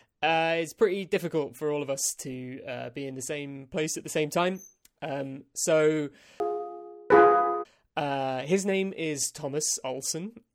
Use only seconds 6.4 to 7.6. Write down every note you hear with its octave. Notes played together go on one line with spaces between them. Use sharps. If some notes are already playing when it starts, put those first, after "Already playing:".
Already playing: F4 G#4
F4 G#4 B4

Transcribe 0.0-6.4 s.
uh, it's pretty difficult for all of us to uh, be in the same place at the same time. Um, so